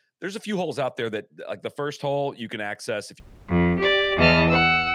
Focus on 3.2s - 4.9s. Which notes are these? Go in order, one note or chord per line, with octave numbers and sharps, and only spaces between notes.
F2
G4 D5
E2 E3 D#5 A5 F6
F#5 E6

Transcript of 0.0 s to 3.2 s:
There's a few holes out there that like the first hole you can access if